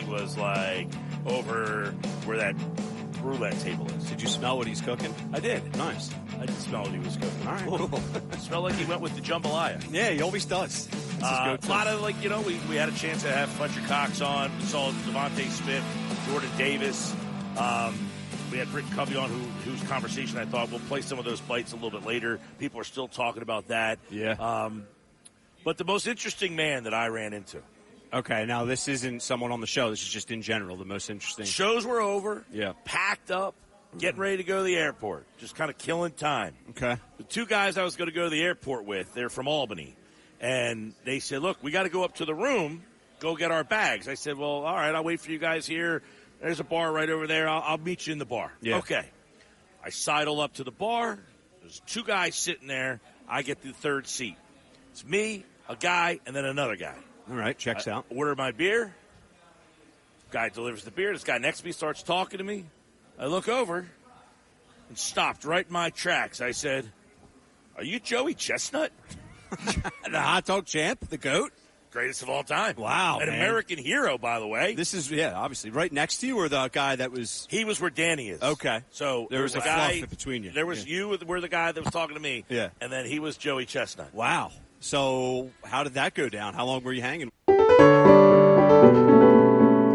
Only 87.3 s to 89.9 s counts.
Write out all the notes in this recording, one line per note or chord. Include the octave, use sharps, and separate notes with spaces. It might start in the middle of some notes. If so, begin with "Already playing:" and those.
G4
A4
B4
D3 A4 C#5
G3 D4
D3
G3 D4 G4
A4
B2 G4 B4
A4
A3 C#4 A4
G4 B4
B2
A3 C#4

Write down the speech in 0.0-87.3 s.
was like over where that roulette table is. Did you smell what he's cooking? I did. Nice. I did smell what he was cooking. All right. Cool. Smelled like he went with the jambalaya. Yeah, he always does. Uh, a lot of like you know we, we had a chance to have Fletcher Cox on. We saw DeVonta Smith, Jordan Davis. Um, we had Britt Covey on, who, whose conversation I thought we'll play some of those bites a little bit later. People are still talking about that. Yeah. Um, but the most interesting man that I ran into. Okay, now this isn't someone on the show. This is just in general the most interesting. Shows were over. Yeah. Packed up, getting ready to go to the airport, just kind of killing time. Okay. the two guys I was going to go to the airport with, they're from Albany. And they said, look, we got to go up to the room, go get our bags. I said, well, all right, I'll wait for you guys here. There's a bar right over there. I'll, I'll meet you in the bar. Yeah. Okay. I sidle up to the bar. There's two guys sitting there. I get the third seat. It's me, a guy, and then another guy. All right, checks out. Order my beer. Guy delivers the beer. This guy next to me starts talking to me. I look over and stopped right in my tracks. I said, Are you Joey Chestnut? The hot dog champ, the goat. Greatest of all time. Wow, An man. American hero, by the way. This is yeah, obviously right next to you, or the guy that was. he was where Danny is. Okay. So There was a a guy fluff between you. There was Yeah. you were the guy that was talking to me. Yeah. And then he was Joey Chestnut. Wow. So how did that go down? How long were you hanging